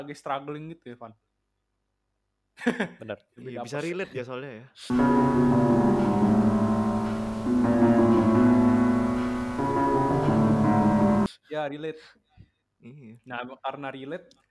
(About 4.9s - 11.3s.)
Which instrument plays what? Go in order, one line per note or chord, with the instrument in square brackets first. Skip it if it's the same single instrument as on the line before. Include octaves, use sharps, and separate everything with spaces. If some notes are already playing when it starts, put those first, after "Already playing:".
Already playing: [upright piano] B2
C#3
C3
B2
A#2
G#2
G2
G#2
A2
B2
A#2
A#2
A2
A2
B2
C#3
C#3
C3
D3
A2
G#2
G#2
G#2
G2